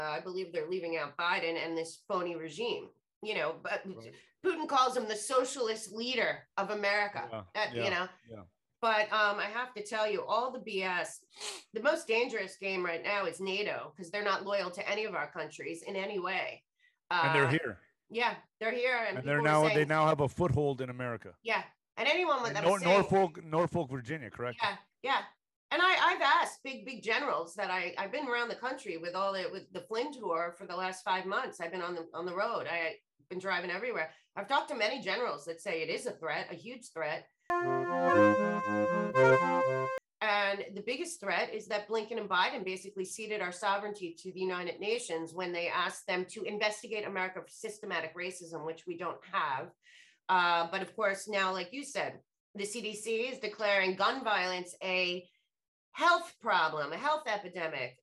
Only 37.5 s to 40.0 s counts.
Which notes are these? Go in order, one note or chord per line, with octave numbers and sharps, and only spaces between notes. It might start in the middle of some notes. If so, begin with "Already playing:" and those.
Already playing: F4
C3
F3 C4
C#5
G#2 C5
F3 G#3
G#2
F3 G#3
C3 C5
A#4
C5
F3 C4
C3